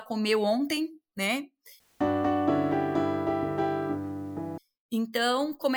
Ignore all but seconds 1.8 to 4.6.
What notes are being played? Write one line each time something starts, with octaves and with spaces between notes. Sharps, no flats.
G2 D4 F#4
D4 F#4
D3 C#4 E4
E4 G4
G2 E4 G4
E4 G4
D3
E4 G4
G2
E3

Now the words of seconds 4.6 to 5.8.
Então, como